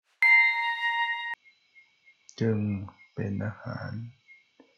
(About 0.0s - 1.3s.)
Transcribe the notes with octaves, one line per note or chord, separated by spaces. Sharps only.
A#5 C7